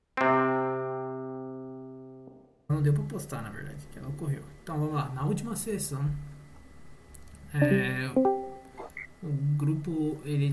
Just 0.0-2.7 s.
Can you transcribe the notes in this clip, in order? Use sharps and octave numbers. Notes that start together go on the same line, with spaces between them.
C3 C4